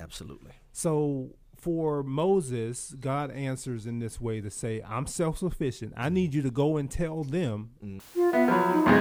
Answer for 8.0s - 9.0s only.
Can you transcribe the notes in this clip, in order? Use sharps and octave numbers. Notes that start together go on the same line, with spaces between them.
F4
B3 E5
F3 F#3 B5
D#4
B1 F2 G#3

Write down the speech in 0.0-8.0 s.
Absolutely. So for Moses, God answers in this way to say, I'm self sufficient. I need you to go and tell them mm-hmm.